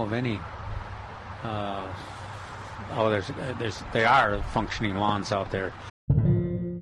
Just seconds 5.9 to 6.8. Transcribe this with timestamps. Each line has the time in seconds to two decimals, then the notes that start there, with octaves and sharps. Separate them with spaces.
6.10 C#3
6.17 A2
6.25 F3